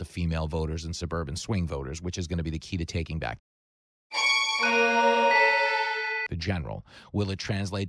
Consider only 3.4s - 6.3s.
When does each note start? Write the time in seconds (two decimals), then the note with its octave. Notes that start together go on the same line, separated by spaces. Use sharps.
4.13 A5 C#6 D7
4.63 A#3 C#5 A#5 F#6 D#7
5.31 A4 B6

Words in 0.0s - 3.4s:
female voters and suburban swing voters, which is going to be the key to taking back